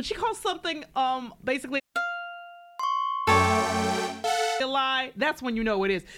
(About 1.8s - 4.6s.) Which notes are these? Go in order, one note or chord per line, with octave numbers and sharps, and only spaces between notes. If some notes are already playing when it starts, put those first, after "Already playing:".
F5
C6 C#6
F#2 A3 A4 C#5 D5 G5
A4 F5 F#5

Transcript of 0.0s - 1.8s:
she calls something um basically